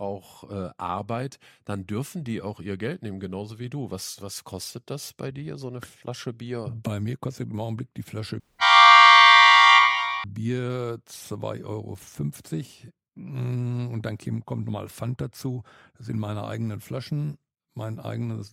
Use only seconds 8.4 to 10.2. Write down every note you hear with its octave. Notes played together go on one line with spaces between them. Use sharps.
F5 G5 A#5 B5 C#6 D6